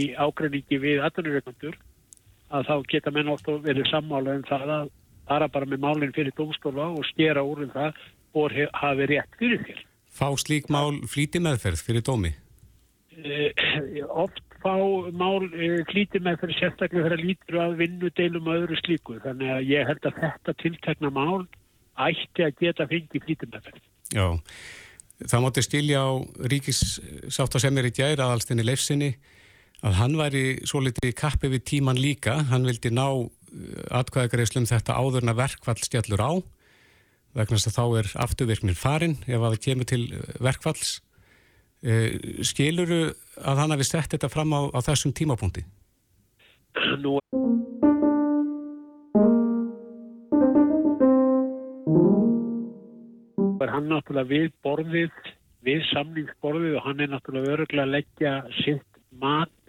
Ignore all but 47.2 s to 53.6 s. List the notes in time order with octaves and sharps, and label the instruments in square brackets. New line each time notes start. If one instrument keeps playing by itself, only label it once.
[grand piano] C4
A#3
D4
D4
G#3
A#3
D4
C4
D4
D#4
D4
C4
D#3
F3
G3
G#3
A#3
G3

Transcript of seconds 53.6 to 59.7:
er hann náttúrulega við borðið, við samningsborðið og hann er náttúrulega öruglega að leggja sitt mat